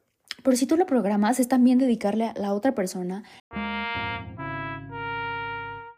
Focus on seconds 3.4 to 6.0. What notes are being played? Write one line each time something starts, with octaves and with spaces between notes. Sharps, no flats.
D2 G#3 A#3
D#1 F2 G#2
G#1 C#3 E4
A#4